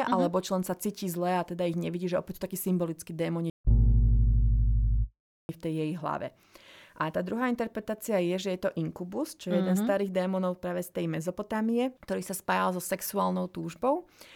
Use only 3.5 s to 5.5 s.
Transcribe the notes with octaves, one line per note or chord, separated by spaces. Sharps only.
G#1 A#2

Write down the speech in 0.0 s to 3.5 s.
mm-hmm. alebo či len sa cíti zle a teda ich nevidí, že opäť taký symbolický démoni